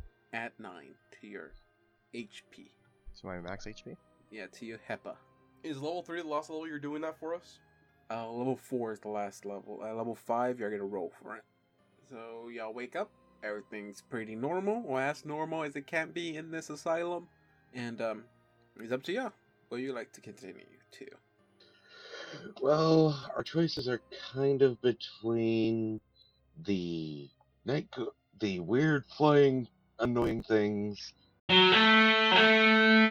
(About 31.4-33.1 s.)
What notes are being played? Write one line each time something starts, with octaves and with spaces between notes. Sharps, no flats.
F#3
A3
F#3
A3